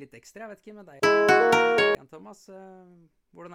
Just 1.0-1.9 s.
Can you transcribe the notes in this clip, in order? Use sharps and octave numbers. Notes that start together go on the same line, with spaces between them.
G#3 E4
F#4
A#3
A#4
G#3 C#5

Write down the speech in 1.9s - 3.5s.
Jan Thomas. eh, Hvordan